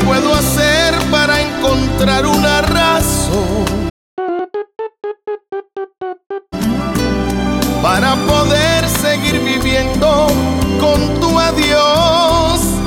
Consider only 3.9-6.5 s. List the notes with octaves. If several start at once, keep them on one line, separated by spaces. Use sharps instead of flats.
F#4
F4
F#4
G#4
A4
G#4
G#4
G4
G4
F#4
G4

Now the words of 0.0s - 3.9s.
puedo hacer para encontrar una